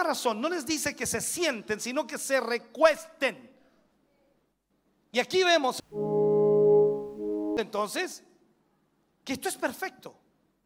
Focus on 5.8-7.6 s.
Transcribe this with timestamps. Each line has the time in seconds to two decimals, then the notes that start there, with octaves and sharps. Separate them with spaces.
5.92 D#3 G#3 C#4 G#4
7.14 G#3 D#4 G#4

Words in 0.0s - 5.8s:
razón, no les dice que se sienten, sino que se recuesten. Y aquí vemos